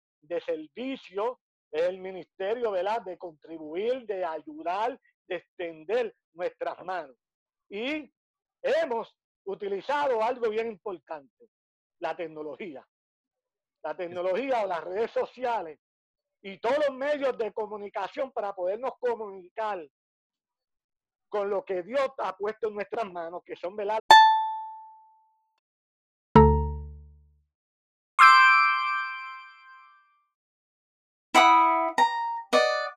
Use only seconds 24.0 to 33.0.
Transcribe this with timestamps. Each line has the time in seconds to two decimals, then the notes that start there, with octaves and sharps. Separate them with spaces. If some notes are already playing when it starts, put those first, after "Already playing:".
24.11 A5
26.35 D2 A4 A#5
28.19 C6 D6 E6 G6 D7
31.34 E4 F#5 B5 D#6
31.98 A#5
32.53 D5 D#5 F#5